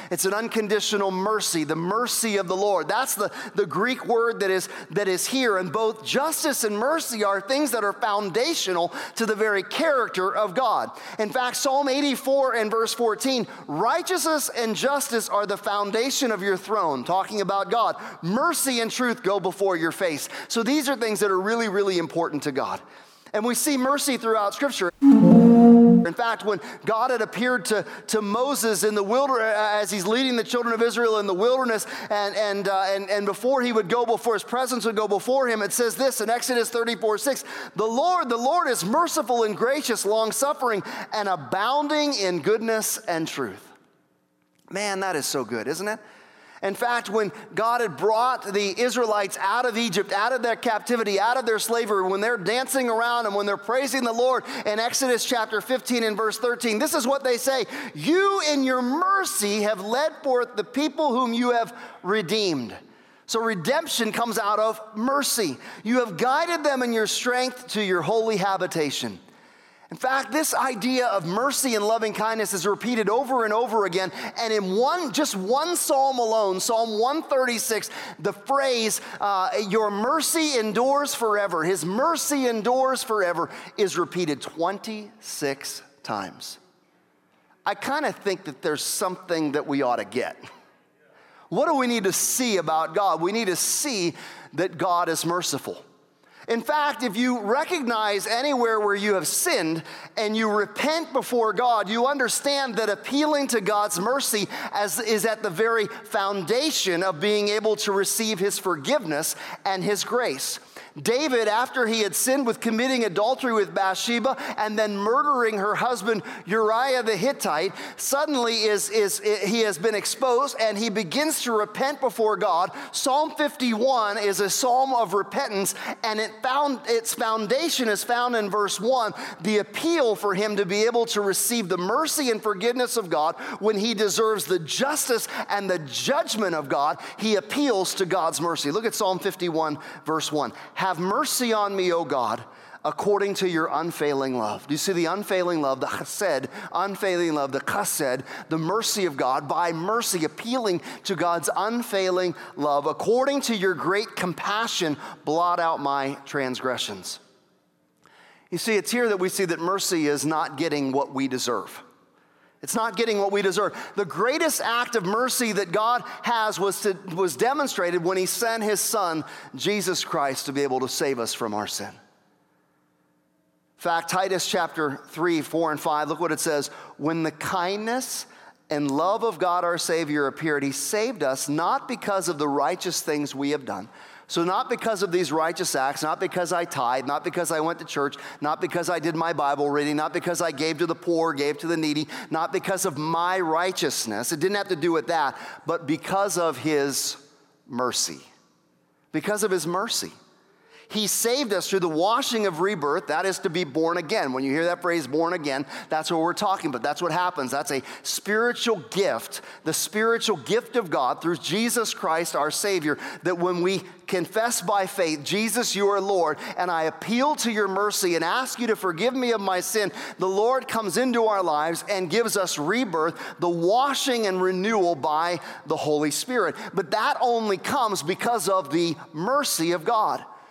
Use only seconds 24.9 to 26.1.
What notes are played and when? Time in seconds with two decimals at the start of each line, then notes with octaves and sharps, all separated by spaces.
25.02 C#4
25.12 A3
25.21 F3
25.31 A#3
25.86 F#3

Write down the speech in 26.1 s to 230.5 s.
In fact, when God had appeared to, to Moses in the wilderness, as he's leading the children of Israel in the wilderness, and, and, uh, and, and before he would go before his presence would go before him, it says this in Exodus 34 6 The Lord, the Lord is merciful and gracious, long suffering, and abounding in goodness and truth. Man, that is so good, isn't it? In fact, when God had brought the Israelites out of Egypt, out of their captivity, out of their slavery, when they're dancing around and when they're praising the Lord in Exodus chapter 15 and verse 13, this is what they say You in your mercy have led forth the people whom you have redeemed. So redemption comes out of mercy. You have guided them in your strength to your holy habitation. In fact, this idea of mercy and loving kindness is repeated over and over again. And in one, just one psalm alone, Psalm 136, the phrase, uh, Your mercy endures forever, His mercy endures forever, is repeated 26 times. I kind of think that there's something that we ought to get. What do we need to see about God? We need to see that God is merciful. In fact, if you recognize anywhere where you have sinned and you repent before God, you understand that appealing to God's mercy as, is at the very foundation of being able to receive His forgiveness and His grace. David, after he had sinned with committing adultery with Bathsheba and then murdering her husband Uriah the Hittite, suddenly is, is, he has been exposed and he begins to repent before God. Psalm 51 is a psalm of repentance, and it found, its foundation is found in verse 1 the appeal for him to be able to receive the mercy and forgiveness of God when he deserves the justice and the judgment of God. He appeals to God's mercy. Look at Psalm 51, verse 1. Have mercy on me, O God, according to your unfailing love. Do you see the unfailing love, the chesed, unfailing love, the chesed, the mercy of God, by mercy, appealing to God's unfailing love. According to your great compassion, blot out my transgressions. You see, it's here that we see that mercy is not getting what we deserve. It's not getting what we deserve. The greatest act of mercy that God has was, to, was demonstrated when He sent His Son, Jesus Christ, to be able to save us from our sin. In fact, Titus chapter 3, 4, and 5, look what it says. When the kindness and love of God our Savior appeared, He saved us not because of the righteous things we have done. So, not because of these righteous acts, not because I tithe, not because I went to church, not because I did my Bible reading, not because I gave to the poor, gave to the needy, not because of my righteousness. It didn't have to do with that, but because of His mercy. Because of His mercy. He saved us through the washing of rebirth. That is to be born again. When you hear that phrase, born again, that's what we're talking about. That's what happens. That's a spiritual gift, the spiritual gift of God through Jesus Christ, our Savior, that when we confess by faith, Jesus, you are Lord, and I appeal to your mercy and ask you to forgive me of my sin, the Lord comes into our lives and gives us rebirth, the washing and renewal by the Holy Spirit. But that only comes because of the mercy of God